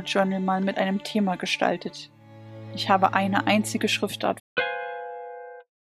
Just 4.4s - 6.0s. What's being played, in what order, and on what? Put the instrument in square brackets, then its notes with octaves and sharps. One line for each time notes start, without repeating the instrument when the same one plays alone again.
[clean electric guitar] B4 C5 F5 G#5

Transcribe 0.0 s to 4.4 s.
Journal mal mit einem Thema gestaltet. Ich habe eine einzige Schriftart